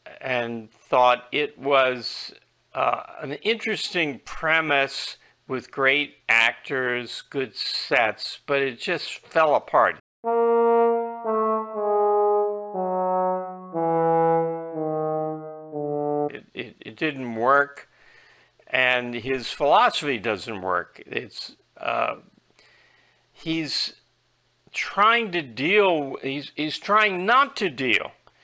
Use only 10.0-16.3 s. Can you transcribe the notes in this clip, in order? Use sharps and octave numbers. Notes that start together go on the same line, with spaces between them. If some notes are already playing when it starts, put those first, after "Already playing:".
A#3
A3
G#3
F#3
E3
D#3
D3